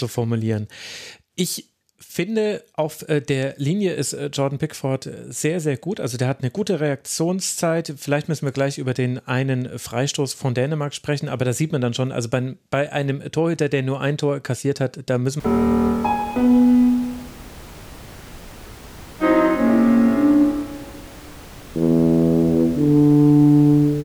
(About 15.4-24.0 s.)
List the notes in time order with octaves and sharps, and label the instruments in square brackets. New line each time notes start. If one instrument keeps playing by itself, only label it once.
[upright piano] D#1
G#5
B3
[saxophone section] F#3 C4 D#4 [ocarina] E4
[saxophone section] A2 C3 C#4 [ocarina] A#3
[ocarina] D4
[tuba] E2
D3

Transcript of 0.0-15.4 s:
zu formulieren. Ich finde, auf äh, der Linie ist äh, Jordan Pickford äh, sehr, sehr gut. Also der hat eine gute Reaktionszeit. Vielleicht müssen wir gleich über den einen Freistoß von Dänemark sprechen, aber da sieht man dann schon, also bei, bei einem Torhüter, der nur ein Tor kassiert hat, da müssen